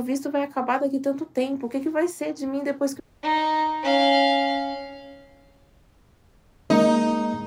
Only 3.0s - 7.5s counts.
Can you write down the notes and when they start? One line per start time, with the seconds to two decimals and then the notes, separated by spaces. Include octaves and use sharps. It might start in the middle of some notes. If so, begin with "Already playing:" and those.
3.23 D#4
3.83 C#4 F5
6.70 G#3 A#3 D#4 D#5